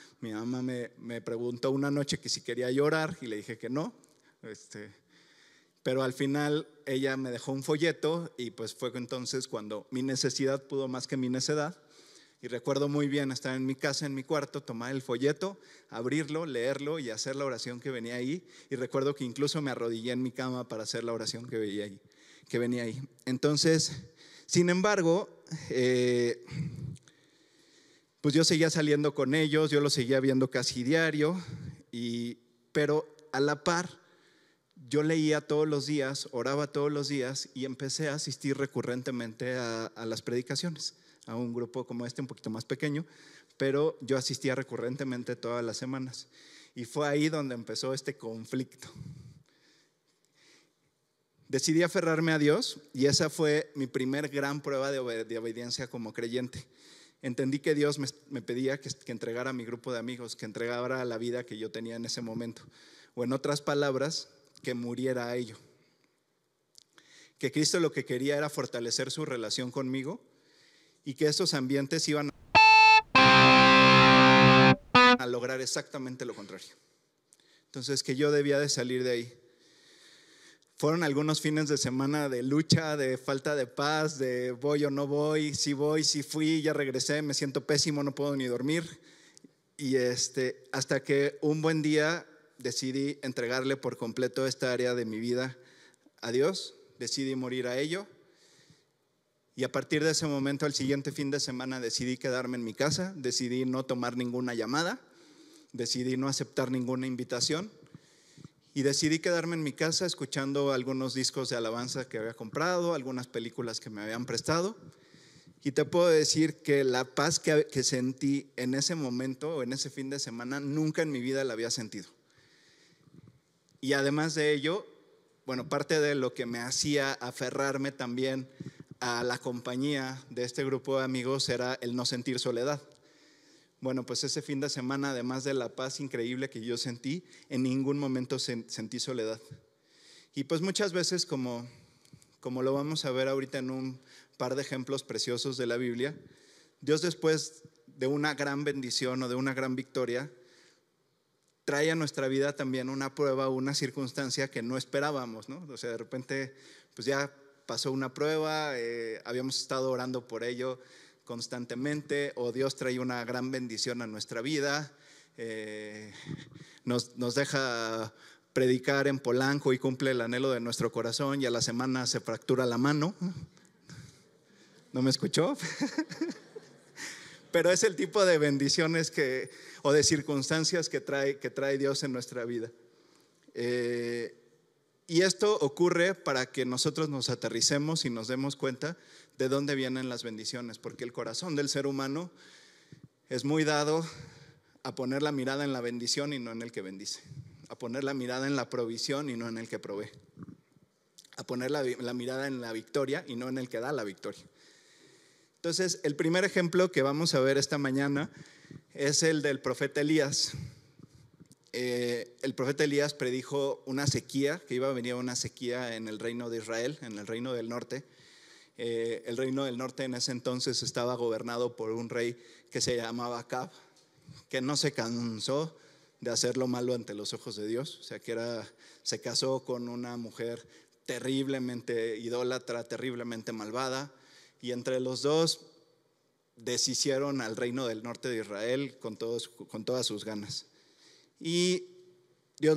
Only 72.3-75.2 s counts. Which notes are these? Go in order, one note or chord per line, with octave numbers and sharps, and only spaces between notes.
A4
G3 C4
B3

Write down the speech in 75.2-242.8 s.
a lograr exactamente lo contrario. Entonces, que yo debía de salir de ahí. Fueron algunos fines de semana de lucha, de falta de paz, de voy o no voy, si voy, si fui, ya regresé, me siento pésimo, no puedo ni dormir y este, hasta que un buen día decidí entregarle por completo esta área de mi vida a Dios, decidí morir a ello. Y a partir de ese momento, al siguiente fin de semana, decidí quedarme en mi casa, decidí no tomar ninguna llamada, decidí no aceptar ninguna invitación y decidí quedarme en mi casa escuchando algunos discos de alabanza que había comprado, algunas películas que me habían prestado y te puedo decir que la paz que, sentí en ese momento o en ese fin de semana nunca en mi vida la había sentido. Y además de ello, bueno, parte de lo que me hacía aferrarme también a la compañía de este grupo de amigos era el no sentir soledad. Bueno, pues ese fin de semana, además de la paz increíble que yo sentí, en ningún momento sentí soledad. Y pues muchas veces, como, como lo vamos a ver ahorita en un par de ejemplos preciosos de la Biblia, Dios después de una gran bendición o de una gran victoria, trae a nuestra vida también una prueba o una circunstancia que no esperábamos, ¿no? O sea, de repente, pues ya pasó una prueba, eh, habíamos estado orando por ello constantemente, o Dios trae una gran bendición a nuestra vida, eh, nos, nos deja predicar en Polanco y cumple el anhelo de nuestro corazón y a la semana se fractura la mano. ¿No me escuchó? Pero es el tipo de bendiciones que, o de circunstancias que trae, que trae Dios en nuestra vida. Eh, y esto ocurre para que nosotros nos aterricemos y nos demos cuenta de dónde vienen las bendiciones, porque el corazón del ser humano es muy dado a poner la mirada en la bendición y no en el que bendice, a poner la mirada en la provisión y no en el que provee, a poner la, la mirada en la victoria y no en el que da la victoria. Entonces, el primer ejemplo que vamos a ver esta mañana es el del profeta Elías. Eh, el profeta Elías predijo una sequía, que iba a venir una sequía en el reino de Israel, en el reino del norte. Eh, el reino del norte en ese entonces estaba gobernado por un rey que se llamaba Acab, que no se cansó de hacer lo malo ante los ojos de Dios, o sea que era, se casó con una mujer terriblemente idólatra, terriblemente malvada, y entre los dos deshicieron al reino del norte de Israel con, todos, con todas sus ganas. Y Dios